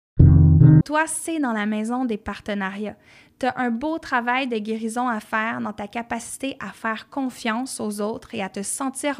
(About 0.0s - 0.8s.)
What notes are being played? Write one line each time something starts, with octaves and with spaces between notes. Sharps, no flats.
F2 C3 D#3
C3 D#3